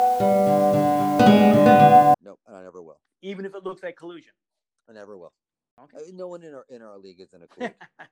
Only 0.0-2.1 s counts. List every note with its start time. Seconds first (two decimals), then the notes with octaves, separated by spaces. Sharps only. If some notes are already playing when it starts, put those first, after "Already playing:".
Already playing: B3
0.20 G3
0.47 D3
0.73 D3
1.00 G3
1.19 B3
1.26 G3 G#3
1.53 D3
1.66 B3
1.80 D3